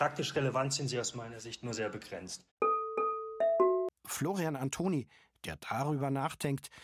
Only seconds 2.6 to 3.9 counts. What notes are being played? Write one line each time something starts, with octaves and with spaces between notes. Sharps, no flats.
A4
A4
E5
F#4